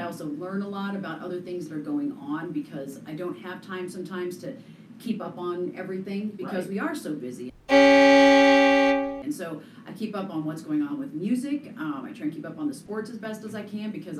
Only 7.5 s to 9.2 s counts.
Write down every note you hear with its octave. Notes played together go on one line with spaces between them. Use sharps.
C#4 G4